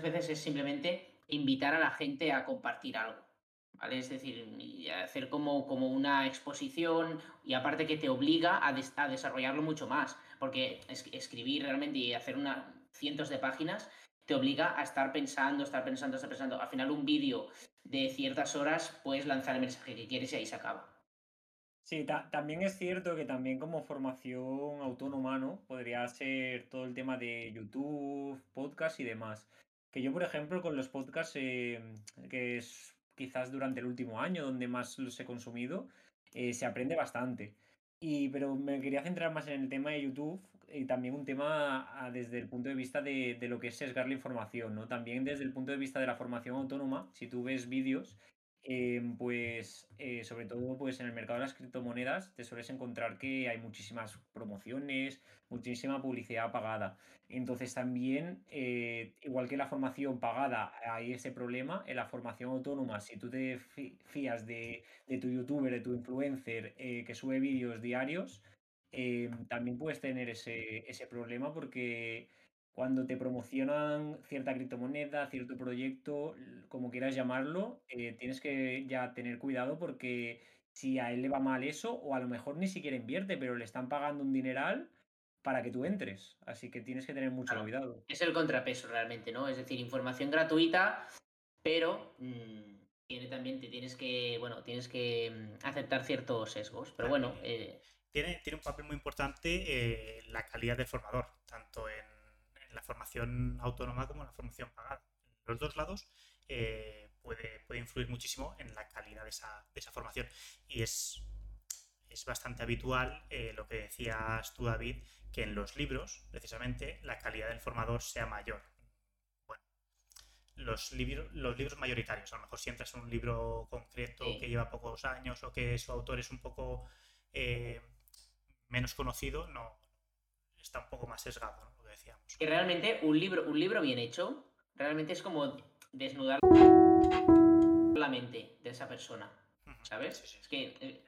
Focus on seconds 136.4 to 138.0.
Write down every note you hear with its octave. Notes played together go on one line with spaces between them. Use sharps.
F#4
E4
F#4
E4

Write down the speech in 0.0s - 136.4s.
veces es simplemente invitar a la gente a compartir algo. ¿Vale? Es decir, hacer como, como una exposición y aparte que te obliga a, des, a desarrollarlo mucho más, porque es, escribir realmente y hacer una, cientos de páginas te obliga a estar pensando, estar pensando, estar pensando. Al final un vídeo de ciertas horas puedes lanzar el mensaje que quieres y ahí se acaba. Sí, ta también es cierto que también como formación autónoma, ¿no? Podría ser todo el tema de YouTube, podcast y demás. Que yo, por ejemplo, con los podcasts, eh, que es quizás durante el último año donde más los he consumido, eh, se aprende bastante. Y, pero me quería centrar más en el tema de YouTube y también un tema ah, desde el punto de vista de, de, lo que es sesgar la información, ¿no? También desde el punto de vista de la formación autónoma, si tú ves vídeos, eh, pues eh, sobre todo pues en el mercado de las criptomonedas te sueles encontrar que hay muchísimas promociones, muchísima publicidad pagada. Entonces también, eh, igual que la formación pagada, hay ese problema. En la formación autónoma, si tú te fías de, de tu youtuber, de tu influencer que sube vídeos diarios, también puedes tener ese, ese problema porque cuando te promocionan cierta criptomoneda, cierto proyecto, como quieras llamarlo, eh, tienes que ya tener cuidado porque si a él le va mal eso, o a lo mejor ni siquiera invierte, pero le están pagando un dineral para que tú entres. Así que tienes que tener mucho claro, cuidado. Es el contrapeso realmente, ¿no? Es decir, información gratuita, pero mmm, tiene también, te tienes que, bueno, tienes que mm, aceptar ciertos sesgos. Pero bueno. Eh... Tiene, tiene un papel muy importante eh, la calidad del formador, tanto en en la formación autónoma como en la formación pagada. En los dos lados eh, puede, puede, influir muchísimo en la calidad de esa, de esa formación. Y es, es bastante habitual eh, lo que decías tú, David, que en los libros, precisamente, la calidad del formador sea mayor. Bueno, los, libros, los libros mayoritarios, a lo mejor si entras en un libro concreto sí. que lleva pocos años o que su autor es un poco eh, menos conocido, no, está un poco más sesgado, ¿no? Que decíamos. Y realmente un libro, un libro bien hecho, realmente es como desnudar